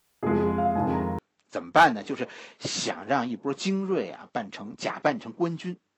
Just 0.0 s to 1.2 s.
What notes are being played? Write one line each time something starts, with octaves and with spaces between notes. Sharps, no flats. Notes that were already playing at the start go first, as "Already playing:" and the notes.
F2 F3 G#3 G#4
G#4
F5
F2 D#3 G#3 G#5
A#5